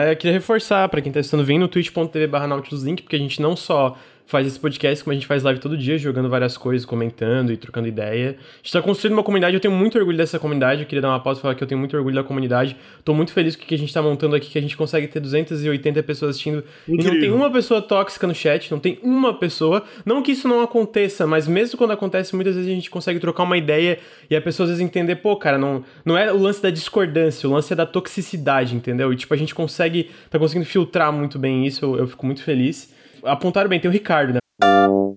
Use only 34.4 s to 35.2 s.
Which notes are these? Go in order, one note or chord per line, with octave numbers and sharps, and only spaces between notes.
G2 D5 F5